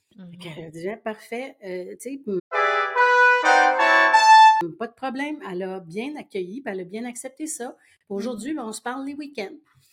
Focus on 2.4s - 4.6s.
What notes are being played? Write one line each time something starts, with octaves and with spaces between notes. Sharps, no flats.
G4 G#4 B4 D5 E5
B4
C4 D#4 C5 D5 F#5 G5
C4 E4 F#4 C#5 A5
A5